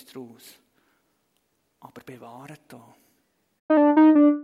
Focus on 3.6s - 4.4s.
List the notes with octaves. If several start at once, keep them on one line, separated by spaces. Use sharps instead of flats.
D#4
D4
D#4
D4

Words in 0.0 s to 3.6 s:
daraus, aber bewahrt da.